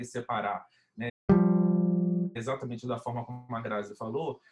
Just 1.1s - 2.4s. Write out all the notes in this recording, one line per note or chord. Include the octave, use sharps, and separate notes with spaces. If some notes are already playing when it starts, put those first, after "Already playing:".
F3 G3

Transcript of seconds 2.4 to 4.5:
exatamente da forma como a Grazi falou.